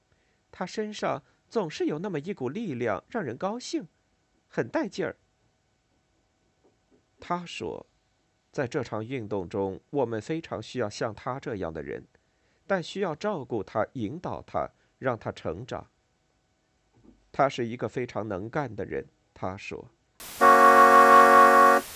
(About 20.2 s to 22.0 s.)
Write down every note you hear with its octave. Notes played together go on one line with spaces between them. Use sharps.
A#3 C#4 F#4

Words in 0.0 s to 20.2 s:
他身上总是有那么一股力量，让人高兴，很带劲儿。他说，在这场运动中，我们非常需要像他这样的人，但需要照顾他，引导他，让他成长。他是一个非常能干的人，他说，